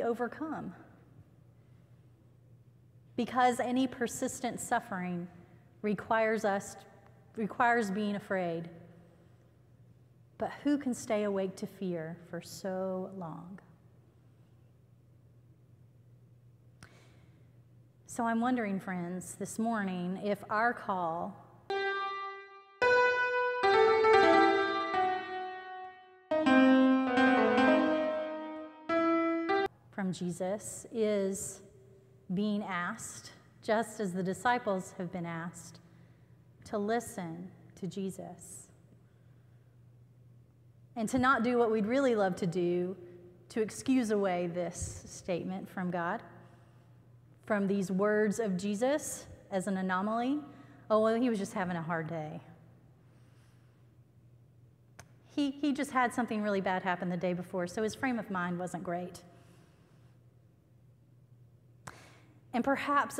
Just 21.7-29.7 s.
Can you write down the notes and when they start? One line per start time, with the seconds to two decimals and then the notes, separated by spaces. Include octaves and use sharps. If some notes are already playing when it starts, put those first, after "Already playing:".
Already playing: G4
22.82 B4
23.63 G4
23.74 A4
23.88 A4
24.04 A4
24.13 G4
24.23 E4
24.33 G4
24.94 F#4
26.31 D#4
26.46 C4
27.07 B3
27.17 C4
27.26 B3
27.37 A3
27.48 B3
27.57 C4
27.67 D#4
28.89 E4
29.49 G4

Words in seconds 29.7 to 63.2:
from Jesus is being asked, just as the disciples have been asked, to listen to Jesus. And to not do what we'd really love to do, to excuse away this statement from God, from these words of Jesus as an anomaly. Oh, well, he was just having a hard day. He, he just had something really bad happen the day before, so his frame of mind wasn't great. And perhaps